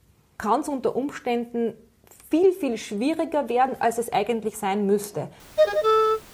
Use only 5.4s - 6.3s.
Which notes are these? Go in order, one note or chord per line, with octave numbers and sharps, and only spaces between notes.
D#5
G#4
D#5
A4